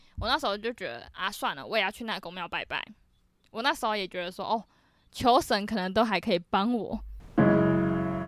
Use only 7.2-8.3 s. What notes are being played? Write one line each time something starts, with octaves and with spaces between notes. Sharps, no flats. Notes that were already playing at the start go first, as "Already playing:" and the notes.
F#2 C#3 E3 G#3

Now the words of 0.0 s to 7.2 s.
我那时候就觉得啊，算了，我也要去那个公庙拜拜。我那时候也觉得说，哦，求神可能都还可以帮我，